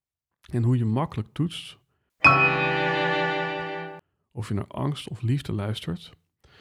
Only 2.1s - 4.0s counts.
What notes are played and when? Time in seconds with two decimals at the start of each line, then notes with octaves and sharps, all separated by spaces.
2.25 C#2 E3 D4 G4 C#6 E6 D#7